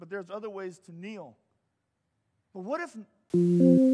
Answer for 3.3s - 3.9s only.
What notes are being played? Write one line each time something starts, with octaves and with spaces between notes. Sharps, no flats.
F3
C4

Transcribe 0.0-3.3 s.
But there's other ways to kneel. But what if